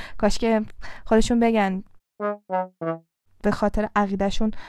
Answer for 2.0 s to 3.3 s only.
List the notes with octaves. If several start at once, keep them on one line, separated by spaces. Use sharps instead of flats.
G#3
F#3
E3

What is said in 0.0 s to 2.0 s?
کاش که خودشون بگن